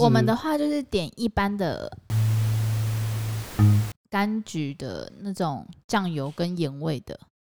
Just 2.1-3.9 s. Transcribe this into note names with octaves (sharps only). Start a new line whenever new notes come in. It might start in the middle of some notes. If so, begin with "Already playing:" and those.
Already playing: A2
G#2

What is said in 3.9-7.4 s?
柑橘的那种酱油跟盐味的，